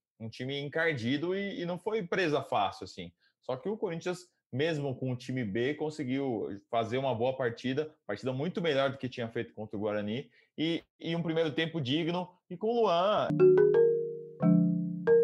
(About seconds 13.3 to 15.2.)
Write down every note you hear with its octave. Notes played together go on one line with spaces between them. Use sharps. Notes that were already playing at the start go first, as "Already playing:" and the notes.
Already playing: D#3 F#3 A#3 D4
F#4
G#4
A#4
D3 F3 G#3 D4
A#4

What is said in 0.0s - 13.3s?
um time encardido e, e, não foi presa fácil, assim. Só que o Corinthians, mesmo com o time B, conseguiu fazer uma boa partida, partida muito melhor do que tinha feito contra o Guarani, e, e um primeiro tempo digno, e com o Luan